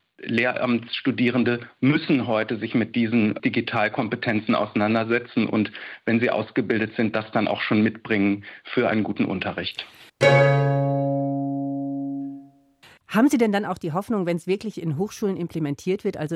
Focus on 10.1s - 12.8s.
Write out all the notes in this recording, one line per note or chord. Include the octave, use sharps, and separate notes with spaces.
C#3 C#5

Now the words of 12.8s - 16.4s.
Haben Sie denn dann auch die Hoffnung, wenn es wirklich in Hochschulen implementiert wird, also